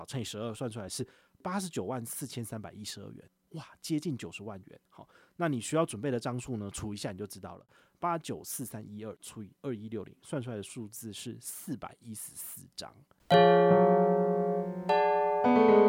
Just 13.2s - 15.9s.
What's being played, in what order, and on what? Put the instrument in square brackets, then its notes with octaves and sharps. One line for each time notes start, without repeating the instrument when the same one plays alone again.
[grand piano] F3 [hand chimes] G#4 C#5 F5
[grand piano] F#3
[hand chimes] G#4 D5 F#5 A5
[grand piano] B3
A3
G#3